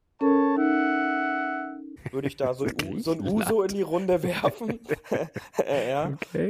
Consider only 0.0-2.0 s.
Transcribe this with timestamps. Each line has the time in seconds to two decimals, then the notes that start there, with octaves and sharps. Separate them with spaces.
0.21 C#4 A4 A#4 C#5 A5
0.57 D#4 E5 F#5